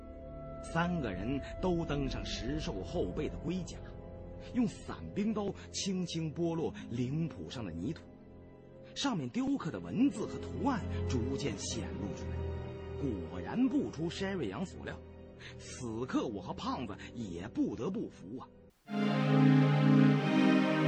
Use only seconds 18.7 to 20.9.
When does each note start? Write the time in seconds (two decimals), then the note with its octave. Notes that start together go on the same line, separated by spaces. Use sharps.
18.85 D3 G#3 C4 F5
20.12 D#3 G3 C4 D#4 D#5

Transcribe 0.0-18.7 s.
三个人都登上石兽后背的龟甲，用伞兵刀轻轻剥落灵谱上的泥土，上面雕刻的文字和图案逐渐显露出来。果然不出山瑞阳所料，此刻我和胖子也不得不服啊，